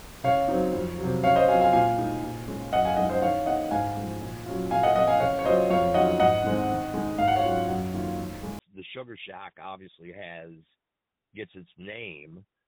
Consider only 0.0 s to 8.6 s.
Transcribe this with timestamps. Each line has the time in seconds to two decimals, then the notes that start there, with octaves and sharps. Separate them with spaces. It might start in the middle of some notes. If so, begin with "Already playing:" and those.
0.24 C#3 C#5 F5
0.48 F#3 C4 D#4
0.73 F2
0.99 C3 F#3
1.23 C#3 C#5 F5
1.36 C5 D#5
1.48 F#3 C4 F4 F5 G#5
1.61 F5 G#5
1.73 A#2 F5 G#5
1.98 G#3 D#4
2.23 A#2
2.47 G#3 C#4 F4
2.72 F#2 D#5 F#5
2.85 F5 G#5
2.97 F3 G#3 D#4 D#5 F#5
3.10 C5 D#5
3.22 D#3 C#5 F5
3.46 A#3 D#4 D#5 F#5
3.71 G#2 F5 G#5
3.97 F3 G#3
4.22 A#2
4.46 F#3 C#4 F4
4.71 A#2 F5 G#5
4.83 D#5 F#5
4.95 F3 C4 D#5 F#5
5.07 F5 G#5
5.20 C#3 C#5 F5
5.39 C#5
5.45 F#3 C#4 F4 C5 D#5
5.70 F2 C#5 F5
5.94 D#3 F#3 C#4 F4 D#5 F#5
6.20 G#2 D#5 F#5
6.44 D#3 G#3 C4 D#4
6.70 D#3
6.94 G#3 D#4
7.18 G#2 F5
7.28 F#5
7.35 C#5 F5
7.43 F#3 C#4 F4
7.68 F#2
7.93 D#3 A#3 F4
8.18 D#3
8.43 G#3 D#4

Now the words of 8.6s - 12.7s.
the Sugar Shack obviously has gets its name